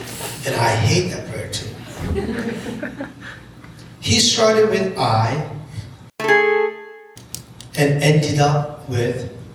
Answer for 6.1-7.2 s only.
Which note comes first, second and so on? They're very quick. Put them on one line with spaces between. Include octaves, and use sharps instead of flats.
A3 A4 G#4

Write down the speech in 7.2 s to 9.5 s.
and ended up with